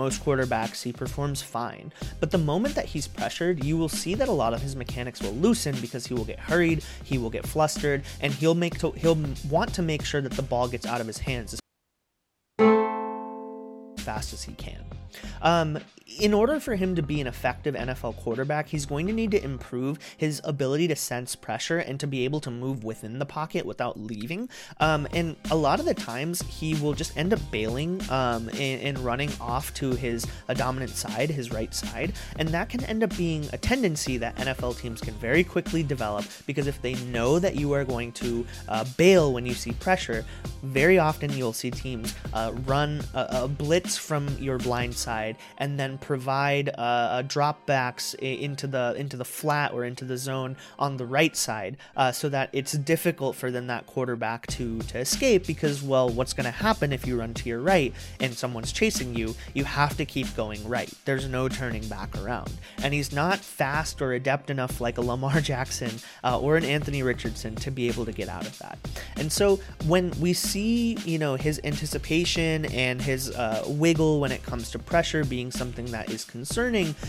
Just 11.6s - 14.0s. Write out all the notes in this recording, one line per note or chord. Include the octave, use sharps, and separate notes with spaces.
A3 C4 A4